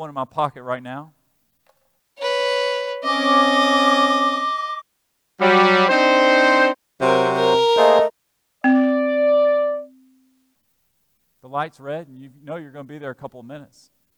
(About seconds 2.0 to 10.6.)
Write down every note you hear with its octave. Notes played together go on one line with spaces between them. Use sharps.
B4 C#5
C4 C#4 D#5 D6
F#3 G3
C4 D4 D#4 C5
C3 F#3 C4 F#4 A#4 C5
A#4
A3 A#3 G#4 C5 D#5
C4 D5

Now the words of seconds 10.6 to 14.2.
The light's red, and you know you're going to be there a couple of minutes.